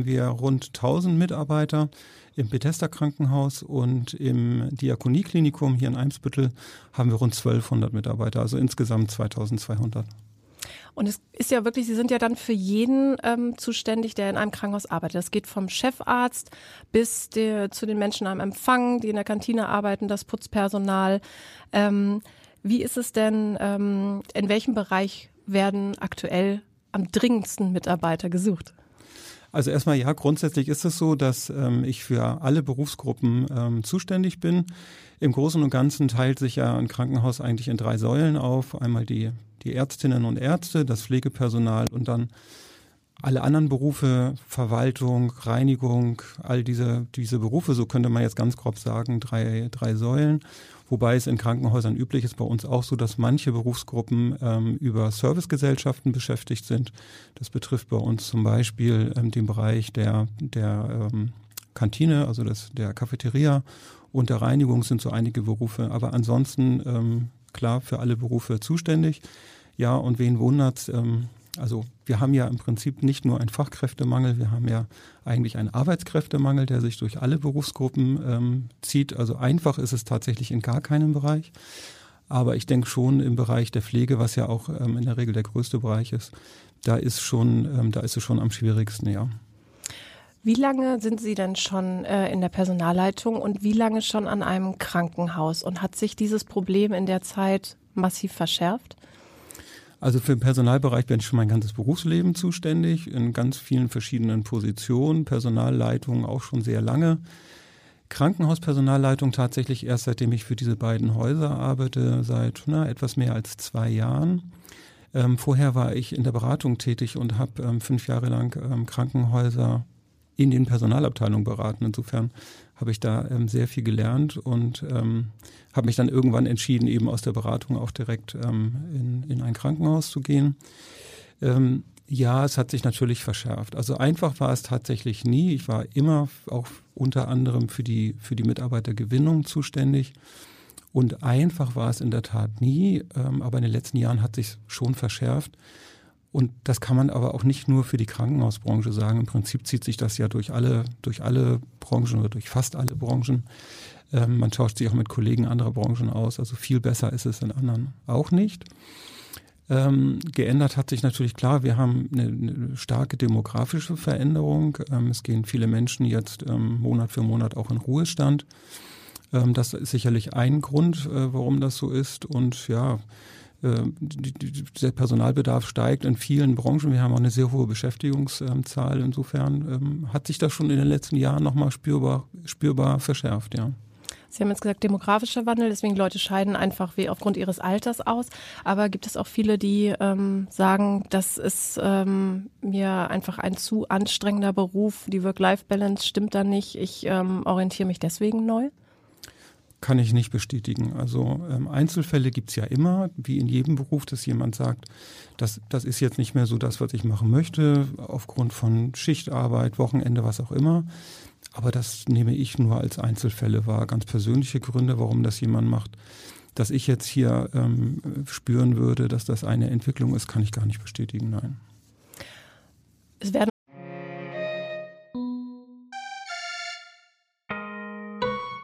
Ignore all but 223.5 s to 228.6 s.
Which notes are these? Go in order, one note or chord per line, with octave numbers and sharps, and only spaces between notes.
C#3 F3
D#5
B3
G5
F5 F6 A6 C#7
G#3 A#4 D#5
B4 C#6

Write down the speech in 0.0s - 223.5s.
wir rund 1000 Mitarbeiter, im Bethesda Krankenhaus und im Diakonieklinikum hier in Eimsbüttel haben wir rund 1200 Mitarbeiter, also insgesamt 2200. Und es ist ja wirklich, Sie sind ja dann für jeden ähm, zuständig, der in einem Krankenhaus arbeitet. Das geht vom Chefarzt bis der, zu den Menschen am Empfang, die in der Kantine arbeiten, das Putzpersonal. Ähm, wie ist es denn, ähm, in welchem Bereich werden aktuell am dringendsten Mitarbeiter gesucht? Also erstmal ja, grundsätzlich ist es so, dass ähm, ich für alle Berufsgruppen ähm, zuständig bin. Im Großen und Ganzen teilt sich ja ein Krankenhaus eigentlich in drei Säulen auf. Einmal die, die Ärztinnen und Ärzte, das Pflegepersonal und dann alle anderen Berufe, Verwaltung, Reinigung, all diese, diese Berufe, so könnte man jetzt ganz grob sagen, drei, drei Säulen. Wobei es in Krankenhäusern üblich ist, bei uns auch so, dass manche Berufsgruppen ähm, über Servicegesellschaften beschäftigt sind. Das betrifft bei uns zum Beispiel ähm, den Bereich der, der ähm, Kantine, also das, der Cafeteria und der Reinigung sind so einige Berufe. Aber ansonsten ähm, klar für alle Berufe zuständig. Ja, und wen wundert, ähm, also wir haben ja im Prinzip nicht nur einen Fachkräftemangel, wir haben ja eigentlich einen Arbeitskräftemangel, der sich durch alle Berufsgruppen ähm, zieht. Also einfach ist es tatsächlich in gar keinem Bereich. Aber ich denke schon im Bereich der Pflege, was ja auch ähm, in der Regel der größte Bereich ist, da ist schon, ähm, da ist es schon am schwierigsten, ja. Wie lange sind Sie denn schon äh, in der Personalleitung und wie lange schon an einem Krankenhaus? Und hat sich dieses Problem in der Zeit massiv verschärft? Also für den Personalbereich bin ich schon mein ganzes Berufsleben zuständig, in ganz vielen verschiedenen Positionen, Personalleitung auch schon sehr lange. Krankenhauspersonalleitung tatsächlich erst seitdem ich für diese beiden Häuser arbeite, seit na, etwas mehr als zwei Jahren. Ähm, vorher war ich in der Beratung tätig und habe ähm, fünf Jahre lang ähm, Krankenhäuser in den Personalabteilungen beraten. Insofern habe ich da ähm, sehr viel gelernt und ähm, habe mich dann irgendwann entschieden, eben aus der Beratung auch direkt ähm, in, in ein Krankenhaus zu gehen. Ähm, ja, es hat sich natürlich verschärft. Also einfach war es tatsächlich nie. Ich war immer auch unter anderem für die, für die Mitarbeitergewinnung zuständig. Und einfach war es in der Tat nie, ähm, aber in den letzten Jahren hat sich schon verschärft. Und das kann man aber auch nicht nur für die Krankenhausbranche sagen. Im Prinzip zieht sich das ja durch alle, durch alle Branchen oder durch fast alle Branchen. Ähm, man tauscht sich auch mit Kollegen anderer Branchen aus. Also viel besser ist es in anderen auch nicht. Ähm, geändert hat sich natürlich klar, wir haben eine, eine starke demografische Veränderung. Ähm, es gehen viele Menschen jetzt ähm, Monat für Monat auch in Ruhestand. Ähm, das ist sicherlich ein Grund, äh, warum das so ist. Und ja, der Personalbedarf steigt in vielen Branchen. Wir haben auch eine sehr hohe Beschäftigungszahl. Insofern ähm, hat sich das schon in den letzten Jahren nochmal spürbar, spürbar verschärft, ja. Sie haben jetzt gesagt, demografischer Wandel, deswegen Leute scheiden einfach wie aufgrund ihres Alters aus. Aber gibt es auch viele, die ähm, sagen, das ist ähm, mir einfach ein zu anstrengender Beruf, die Work-Life-Balance stimmt da nicht, ich ähm, orientiere mich deswegen neu? Kann ich nicht bestätigen. Also ähm, Einzelfälle gibt's ja immer, wie in jedem Beruf, dass jemand sagt, das, das ist jetzt nicht mehr so das, was ich machen möchte, aufgrund von Schichtarbeit, Wochenende, was auch immer. Aber das nehme ich nur als Einzelfälle wahr. Ganz persönliche Gründe, warum das jemand macht. dass ich jetzt hier ähm, spüren würde, dass das eine Entwicklung ist, kann ich gar nicht bestätigen, nein. Es werden